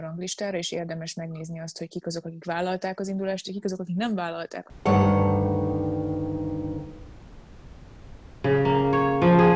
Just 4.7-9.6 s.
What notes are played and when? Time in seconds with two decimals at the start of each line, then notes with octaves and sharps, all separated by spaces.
4.85 D2 G2 D#3 C#5 F#5
8.44 C#3
8.65 A#3
8.93 C#5
9.22 F3
9.39 G#4